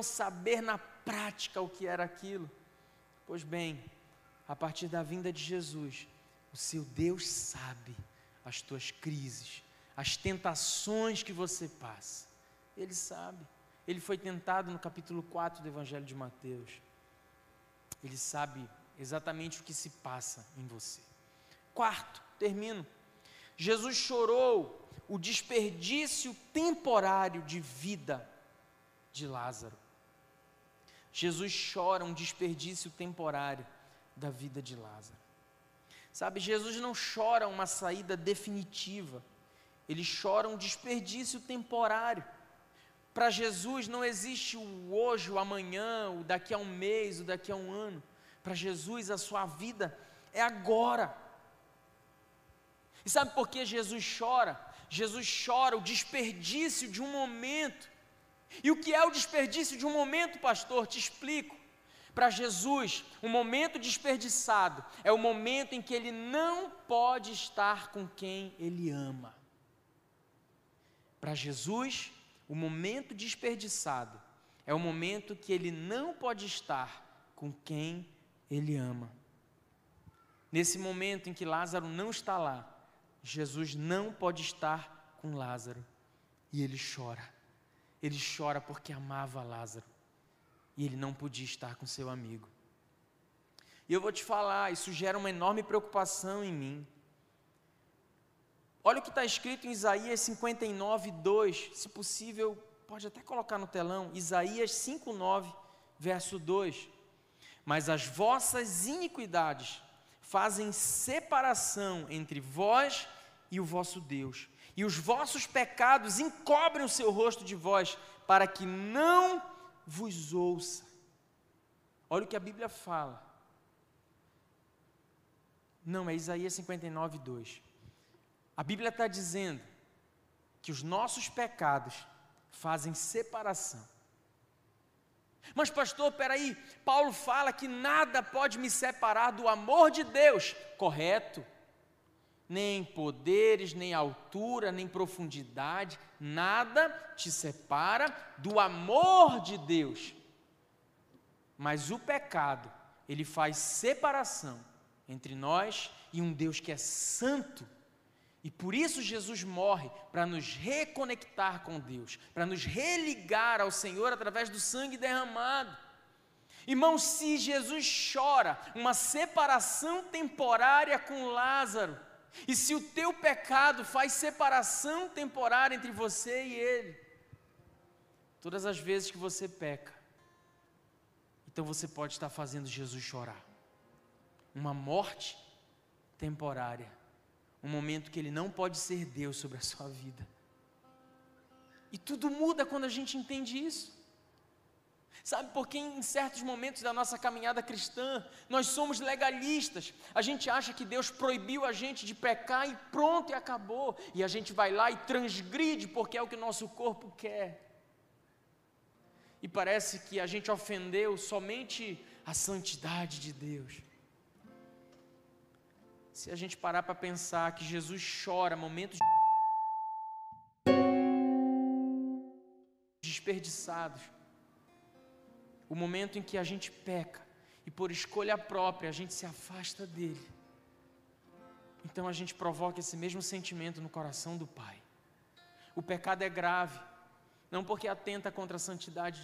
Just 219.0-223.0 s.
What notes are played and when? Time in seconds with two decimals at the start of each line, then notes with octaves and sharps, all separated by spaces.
219.01 A5
220.66 C4 F#4 C#5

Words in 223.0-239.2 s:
desperdiçados, o momento em que a gente peca e por escolha própria a gente se afasta dele, então a gente provoca esse mesmo sentimento no coração do Pai. O pecado é grave, não porque atenta contra a santidade